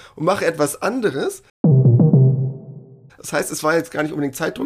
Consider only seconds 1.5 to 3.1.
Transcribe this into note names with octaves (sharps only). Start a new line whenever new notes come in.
D#3
C3
A#2
D#3
C3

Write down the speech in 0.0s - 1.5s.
und mache etwas anderes.